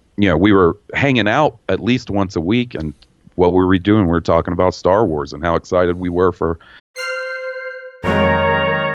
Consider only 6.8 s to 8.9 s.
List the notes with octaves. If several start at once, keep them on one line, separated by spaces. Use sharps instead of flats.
C5 F6 C7
F2 D#3 F#3 G#3 A#4 C#5 A#5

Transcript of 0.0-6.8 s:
you know we were hanging out at least once a week. And what were we doing? We were talking about Star Wars and how excited we were for